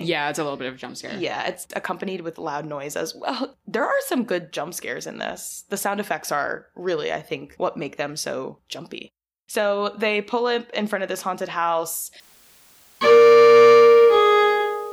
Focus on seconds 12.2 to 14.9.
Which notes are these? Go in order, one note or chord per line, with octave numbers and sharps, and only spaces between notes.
A#4 D5
G#4